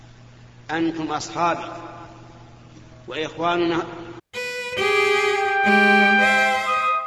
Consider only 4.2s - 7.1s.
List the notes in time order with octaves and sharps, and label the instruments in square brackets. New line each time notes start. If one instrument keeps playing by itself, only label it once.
[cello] B4
G4 G#4
[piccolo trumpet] G5
[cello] G#3 G4
C5 E5
[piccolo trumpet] D#6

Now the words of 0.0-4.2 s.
أنتم أصحابي وإخواننا